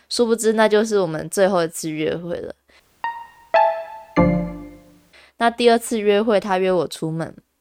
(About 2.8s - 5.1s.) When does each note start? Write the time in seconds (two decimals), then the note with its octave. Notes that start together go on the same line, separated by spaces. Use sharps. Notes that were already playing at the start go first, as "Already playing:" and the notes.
3.04 A#5
3.54 E5 G#5 A5
4.16 G1 F3 D4 D5 C7